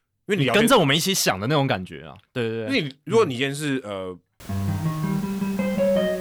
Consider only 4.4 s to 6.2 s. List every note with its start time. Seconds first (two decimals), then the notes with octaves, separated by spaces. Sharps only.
4.49 G2
4.68 D#3
4.85 D#3
5.03 G3
5.23 G3
5.41 G3
5.59 G3 C5
5.77 G3 C#5
5.95 F#3 D#5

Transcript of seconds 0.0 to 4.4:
为你跟着我们一起想的那种感觉啊。对对对，因为你如果你今天是呃，